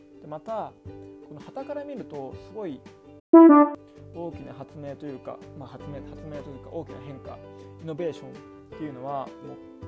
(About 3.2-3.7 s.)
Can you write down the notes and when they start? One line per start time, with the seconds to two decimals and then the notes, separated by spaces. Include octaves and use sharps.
3.33 E4
3.49 D4